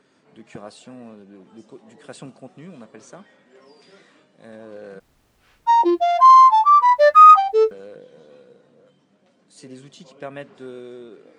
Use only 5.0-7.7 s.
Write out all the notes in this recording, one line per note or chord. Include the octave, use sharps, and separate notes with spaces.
A#5
F4
F5
C6
A5
D6
B5
D5
D#6
G5
A4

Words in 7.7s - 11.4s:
c'est des outils qui permettent de